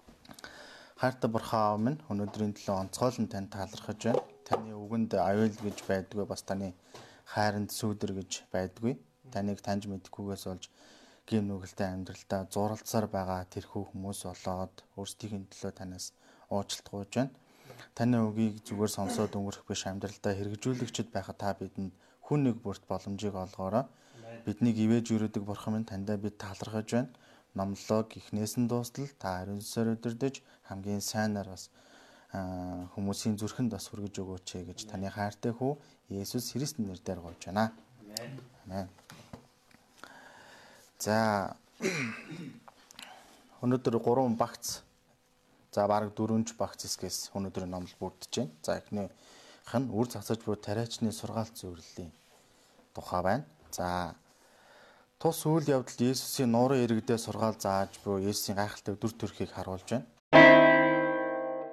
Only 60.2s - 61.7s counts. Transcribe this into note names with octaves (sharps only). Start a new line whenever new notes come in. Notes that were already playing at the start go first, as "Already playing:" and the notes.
D#3 C4 E4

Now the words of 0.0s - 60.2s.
Хайртай бурхан аав минь өнөөдрийн төлөө онцгойлон танд талархаж байна. Таны үгэнд аюул гэж байдгүй бас таны хайранд сүүдэр гэж байдгүй. Таныг таньж мэдхгүйгээс болж гин нүгэлтэй амьдралдаа зуралцсаар байгаа тэрхүү хүмүүс болоод өөрсдийн төлөө танаас уучлалт гуйж байна Таны үгийг зүгээр сонсоод өнгөрөх биш амьдралдаа хэрэгжүүлэгчд байхад та бидэнд хүн нэг бүрт боломжийг олгоорой. Биднийг ивэж юрөдөг бурхан минь таньдаа бид талархаж байна. Номлог ихнээс нь дуустал та ариун сүсээр өдөрдөж хамгийн сайнаар бас хүмүүсийн зүрхэнд бас хүргэж өгөөч гэж таны хайртай хүү Есүс Христийн нэрээр гуйж байна. Амен. За өнөөдөр 3 багц За баг дөрөвч багц хэсгээс өнөөдрийн номлол бүрдэж байна. За эхнийх нь үр цацаж буй тариачны сургаалт зөвлөлийн тухай байна. За тус үйл явдалд Есүсийн нуурын иргэдээ сургаал зааж буй Есүсийн гайхалтай өдөр төрхийг харуулж байна.